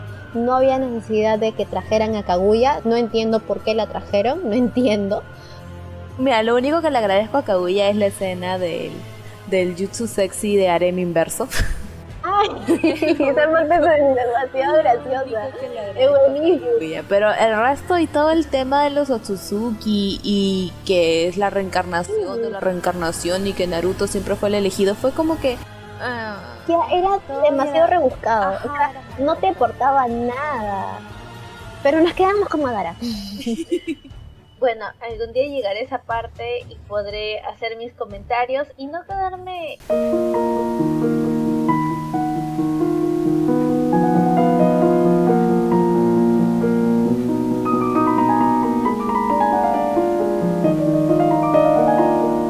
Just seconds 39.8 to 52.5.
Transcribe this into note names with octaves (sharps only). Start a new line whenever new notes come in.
A#3 D#5
F4
A#3 A#5
A#3
D#3
A#3
A#3
D#3
D#3 B5
D#3
D#3 F#5
D#3
D#3
F4
F4
D#3
B3
B3
F3 G#5
F#5
F3 F#5
F#5
B3 F5
F3 D#5
F4 F5
F3
A#3 F#5
F3
F3 A#5
A#2
A#2
F3
A#3
A#2
B2
D#4
B2
D#6
B2
D6
D#4 D#6
B5
B2 A#5
G#5
B2 A#5
A#3 A#5
G#3 B5
D6
G#3 A#5
B5
D4 A#5
G#5
D4 F#5
F5
D4 D5
F4
G#3 D5
F3
D#3 D#5
D5
D#3
D#5
F4 D#5
F5
F4 A#5
D6
D4 D#5
F5
A#3 F#5
G#5
F4 A#5
A#3